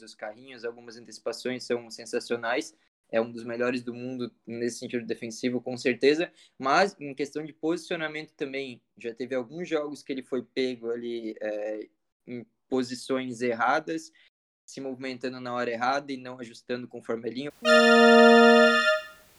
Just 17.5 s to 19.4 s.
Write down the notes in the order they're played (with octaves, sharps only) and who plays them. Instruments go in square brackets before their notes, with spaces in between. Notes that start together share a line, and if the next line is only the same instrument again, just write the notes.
[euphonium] A#3 [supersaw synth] D#5 F6 A6